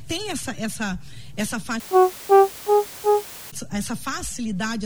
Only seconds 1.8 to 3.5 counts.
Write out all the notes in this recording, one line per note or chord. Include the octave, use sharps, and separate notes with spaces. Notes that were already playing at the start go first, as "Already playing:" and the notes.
F#4
G4
G#4
G#4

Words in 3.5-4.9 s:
essa facilidade,